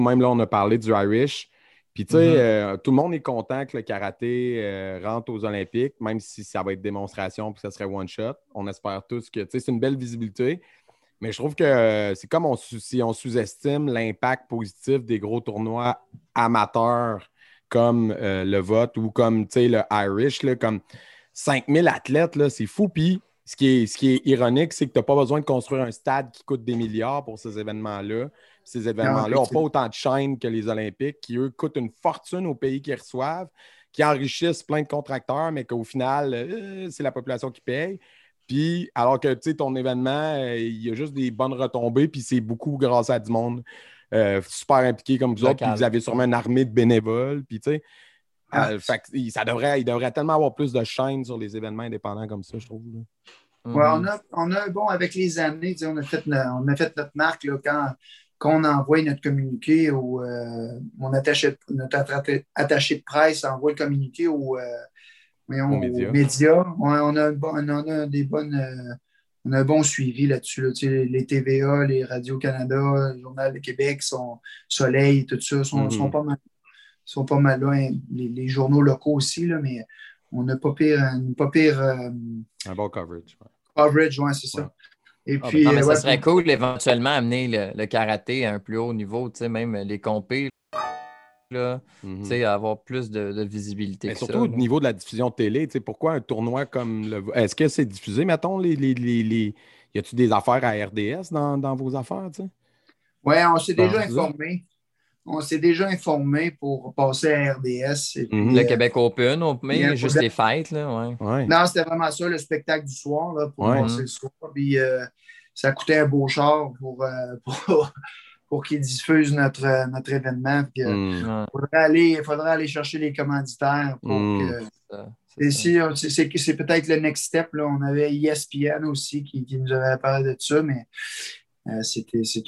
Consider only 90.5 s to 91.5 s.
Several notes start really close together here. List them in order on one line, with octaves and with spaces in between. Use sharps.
D#5 D6 D#6 A5 F#5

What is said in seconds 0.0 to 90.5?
même là, on a parlé du Irish. Puis, tu sais, Mhm. euh, tout le monde est content que le karaté euh, rentre aux Olympiques, même si ça va être démonstration puis ça serait one shot. On espère tous que, tu sais, c'est une belle visibilité. Mais je trouve que euh, c'est comme on, si on sous-estime l'impact positif des gros tournois amateurs comme euh, le vote ou comme, tu sais, le Irish, là, comme 5000 athlètes, là, c'est fou. Puis, ce qui est, ce qui est ironique, c'est que tu n'as pas besoin de construire un stade qui coûte des milliards pour ces événements-là. Ces événements-là n'ont pas autant de chaînes que les Olympiques, qui, eux, coûtent une fortune aux pays qui reçoivent, qui enrichissent plein de contracteurs, mais qu'au final, euh, c'est la population qui paye. Puis, alors que, tu sais, ton événement, euh, il y a juste des bonnes retombées, puis c'est beaucoup grâce à du monde euh, super impliqué comme vous autres, puis vous avez sûrement une armée de bénévoles, puis tu sais. Ah. euh, fait que ça devrait, il devrait tellement avoir plus de chaînes sur les événements indépendants comme ça, je trouve. là. Mhm. Ouais, on, a, on a, bon, avec les années, on a fait, on a fait notre marque là, quand, quand on envoie notre communiqué au. euh, mon attaché, notre atta- attaché de presse envoie le communiqué au, euh, voyons, Aux aux médias. médias. Ouais, on, a un bon- on a des bonnes. On a un bon suivi là-dessus. là. Tu sais, les TVA, les Radio-Canada, le Journal de Québec, son Soleil, tout ça, sont, Mhm. sont pas mal, sont pas mal là. hein. Les, les journaux locaux aussi, là, mais on n'a pas pire, une pas pire euh, Un bon coverage. ouais. coverage, ouais, c'est ça. Ouais. Et Ah, puis, non, mais euh, ça serait cool éventuellement amener le, le karaté à un plus haut niveau, tu sais, même les compés,